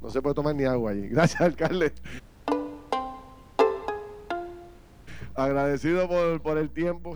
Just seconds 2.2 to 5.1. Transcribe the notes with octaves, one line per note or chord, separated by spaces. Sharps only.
D4 B4
C4
G4 A4 C5
G#4
F4